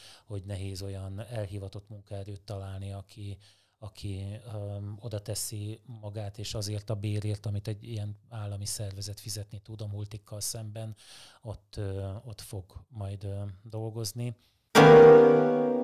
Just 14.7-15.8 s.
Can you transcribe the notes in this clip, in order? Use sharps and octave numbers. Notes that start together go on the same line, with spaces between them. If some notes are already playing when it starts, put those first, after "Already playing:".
D#3 A#3 B3 C#4 G4 A#4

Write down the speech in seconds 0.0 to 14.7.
hogy nehéz olyan elhivatott munkaerőt találni, aki, aki um, oda teszi magát, és azért a bérért, amit egy ilyen állami szervezet fizetni tud a multikkal szemben, ott, uh, ott fog majd uh, dolgozni.